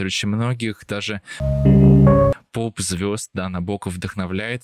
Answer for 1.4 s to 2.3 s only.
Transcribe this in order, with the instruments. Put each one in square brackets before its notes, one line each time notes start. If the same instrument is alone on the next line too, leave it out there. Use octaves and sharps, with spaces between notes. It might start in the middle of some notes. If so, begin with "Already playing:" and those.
Already playing: [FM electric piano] C#2 D#5
C#3 G3
G#1 C#5